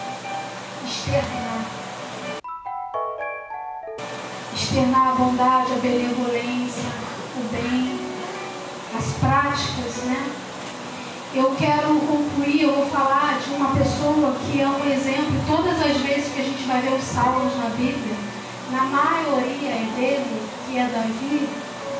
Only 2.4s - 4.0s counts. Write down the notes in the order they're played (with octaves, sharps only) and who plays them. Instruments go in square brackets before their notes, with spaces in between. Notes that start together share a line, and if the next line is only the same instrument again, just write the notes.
[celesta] B5 E6
F#5 G5 B5
A4 B4 D#5 E5 G#5 C#6
D5 G#5 G#6 D7
F#5 A5
A4 E5